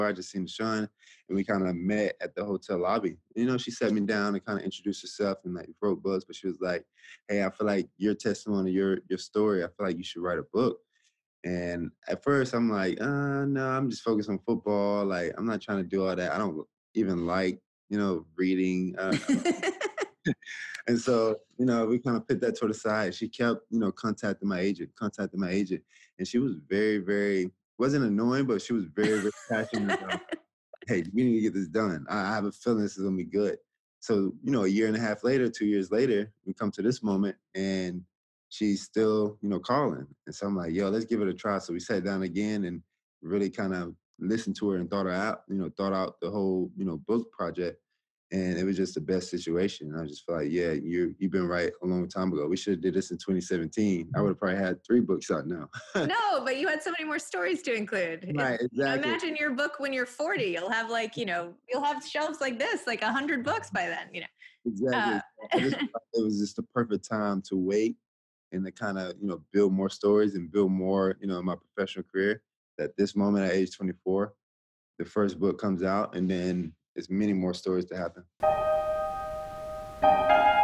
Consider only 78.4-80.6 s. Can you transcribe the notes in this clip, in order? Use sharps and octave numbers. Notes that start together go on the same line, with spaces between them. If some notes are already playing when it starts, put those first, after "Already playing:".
D#5 G5
D#5 G5
F5 G#5